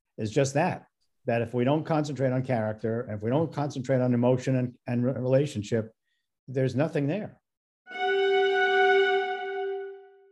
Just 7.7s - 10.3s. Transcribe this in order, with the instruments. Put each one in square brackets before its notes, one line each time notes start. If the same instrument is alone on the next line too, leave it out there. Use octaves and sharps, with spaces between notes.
[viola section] G4 F#5